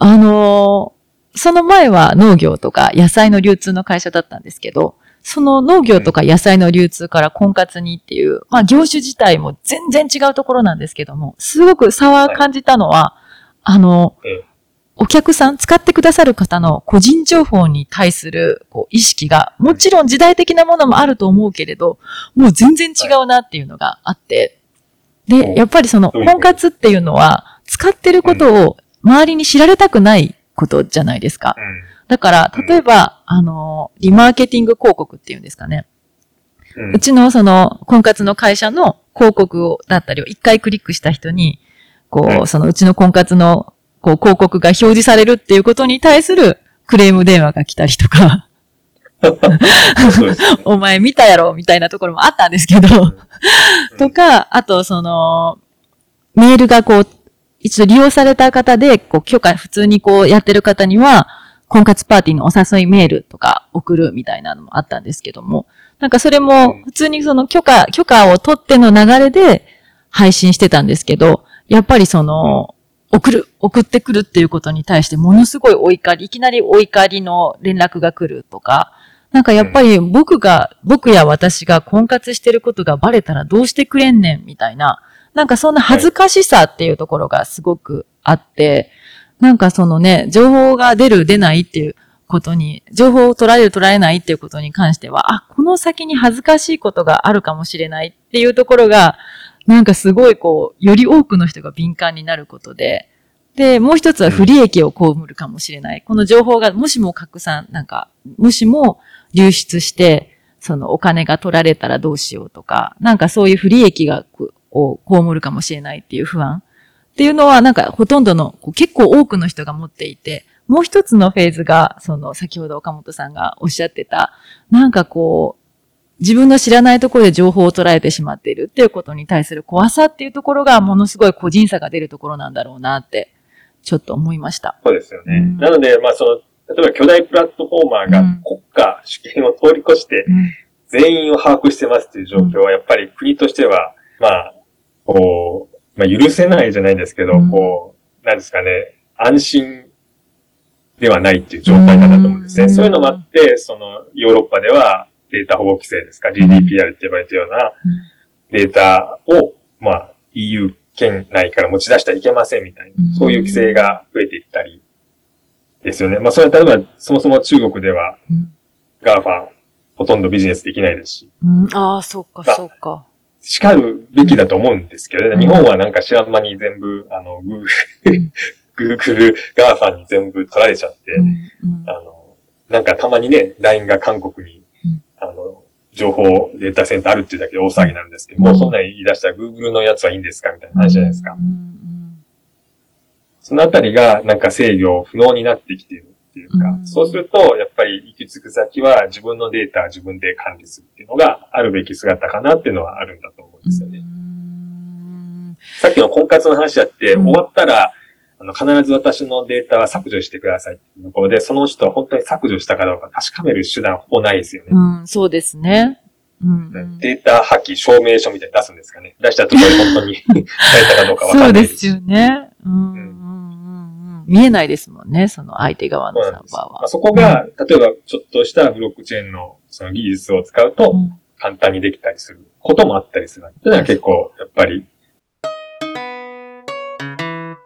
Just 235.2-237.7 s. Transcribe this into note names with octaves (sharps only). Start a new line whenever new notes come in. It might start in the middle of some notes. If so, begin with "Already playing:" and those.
D#5
D#4
B3
C#5
C#3
E3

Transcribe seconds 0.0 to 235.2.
あのーその前は農業とか野菜の流通の会社だったんですけど、その農業とか野菜の流通から婚活にっていう、まあ業種自体も全然違うところなんですけども、すごく差は感じたのは、あの、ええお客さん、使ってくださる方の個人情報に対するこう意識が、もちろん時代的なものもあると思うけれど、もう全然違うなっていうのがあって、で、やっぱりその、婚活っていうのは、使ってることを周りに知られたくないことじゃないですか。だから、例えば、あの、リマーケティング広告っていうんですかね。うちのその、婚活の会社の広告を、だったりを一回クリックした人に、こう、そのうちの婚活の、こう、広告が表示されるっていうことに対するクレーム電話が来たりとか、お前見たやろみたいなところもあったんですけど、とか、あとその、メールがこう、一度利用された方で、こう、許可、普通にこうやってる方には、婚活パーティーのお誘いメールとか送るみたいなのもあったんですけども、なんかそれも普通にその許可、許可を取っての流れで配信してたんですけど、やっぱりその、送る、送ってくるっていうことに対してものすごいお怒り、いきなりお怒りの連絡が来るとか、なんかやっぱり僕が、僕や私が婚活してることがバレたらどうしてくれんねんみたいな、なんかそんな恥ずかしさっていうところがすごくあって、なんかそのね、情報が出る出ないっていうことに、情報を捉える捉えないっていうことに関しては、あ、この先に恥ずかしいことがあるかもしれないっていうところが、なんかすごいこう、より多くの人が敏感になることで、で、もう一つは不利益を被るかもしれない。この情報がもしも拡散、なんか、もしも流出して、そのお金が取られたらどうしようとか、なんかそういう不利益が、を被るかもしれないっていう不安っていうのは、なんかほとんどの、結構多くの人が持っていて、もう一つのフェーズが、その、先ほど岡本さんがおっしゃってた、なんかこう、自分の知らないところで情報を捉えてしまっているっていうことに対する怖さっていうところがものすごい個人差が出るところなんだろうなってちょっと思いました。そうですよね。うん、なので、まあその、例えば巨大プラットフォーマーが国家主権を通り越して、全員を把握してますっていう状況は、やっぱり国としては、まあ、こう、まあ許せないじゃないですけど、うん、こう、なんですかね、安心ではないっていう状態だなと思うんですね。そういうのもあって、その、ヨーロッパではデータ保護規制ですか、GDPR って呼ばれているような データを、まあ、EU 県内から持ち出してはいけませんみたいな、そういう規制が増えていったり ですよね。まあそれは例えばそもそも中国では、GAFA ほとんどビジネスできないですし。うん、ああ、そうか、そうか。しかるべきだと思うんですけどね。日本はなんか知らん間に全部、あの、グーグーグル、ガーファに全部取られちゃって、あの、なんかたまにね、LINE が韓国に、あの、情報 データセンターあるっていうだけで大騒ぎになるんですけど、もうそんなに言い出したら Google のやつはいいんですかみたいな話じゃないですか。そのあたりがなんか制御不能になってきているっていうか、そうすると、やっぱり行き着く先は自分のデータ自分で管理するっていうのがあるべき姿かなっていうのはあるんだと思うんですよね。さっきの婚活の話だって、終わったら、あの、必ず私のデータは削除してくださいっていうところで、その人は本当に削除したかどうか確かめる手段ほぼないですよね。うん、そうですね。うん、データ破棄証明書みたいに出すんですかね。出したところで本当に されたかどうかわかんないそうですよね。うん、うん、見えないですもんね、その相手側のサーバーは。まあ、そこが、例えばちょっとしたブロックチェーンのその技術を使うと、簡単にできたりすることもあったりする。っていうのは結構、やっぱり、